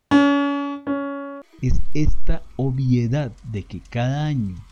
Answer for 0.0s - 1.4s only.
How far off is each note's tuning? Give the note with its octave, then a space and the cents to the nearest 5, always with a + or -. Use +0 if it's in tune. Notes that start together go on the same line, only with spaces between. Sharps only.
C#4 +35
C#4 +15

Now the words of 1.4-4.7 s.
es esta obviedad de que cada año,